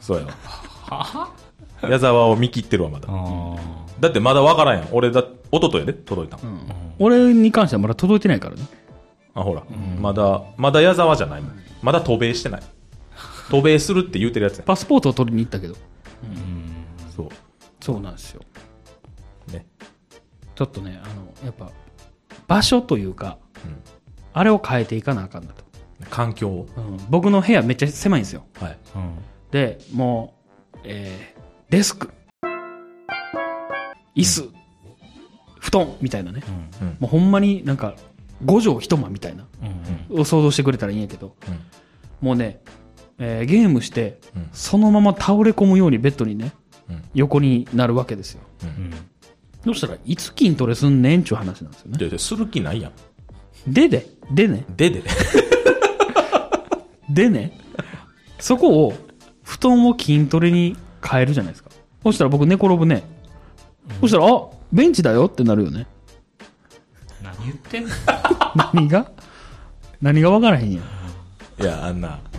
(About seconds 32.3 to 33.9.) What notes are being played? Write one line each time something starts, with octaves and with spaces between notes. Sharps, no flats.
F4 E5
F5 G5
E4 C#5
C#5 G5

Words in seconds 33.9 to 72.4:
椅子、布団みたいなね。うんもうほんまになんか、五畳一間みたいな。うん。を想像してくれたらいいんやけど、うんもうね、えーゲームして、うんそのまま倒れ込むようにベッドにね、うん横になるわけですよ。うん。そしたらいつ筋トレすんねんちゅう話なんですよね。で、でする気ないやん。でで、でね、でで。でね、そこを、布団を筋トレに変えるじゃないですか。そしたら僕寝転ぶね。そしたら、あ、ベンチだよってなるよね。何言ってんの？何が？何がわからへんやん。いや、あんな、